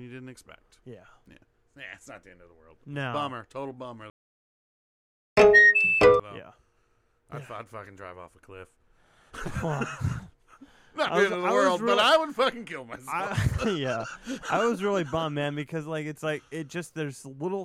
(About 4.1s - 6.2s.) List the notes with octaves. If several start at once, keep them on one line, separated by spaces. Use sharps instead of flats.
G#3 A3 G#4
A#6
E7
G#2 B4 D6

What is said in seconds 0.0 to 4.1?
you didn't expect. Yeah. Yeah, it's not the end of the world. No. Bummer, total bummer